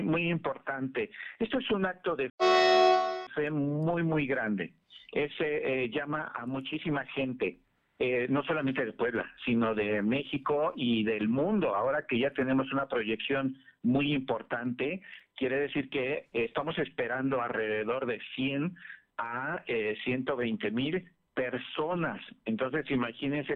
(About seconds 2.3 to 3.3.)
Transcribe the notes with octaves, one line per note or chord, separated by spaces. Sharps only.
F#4 E5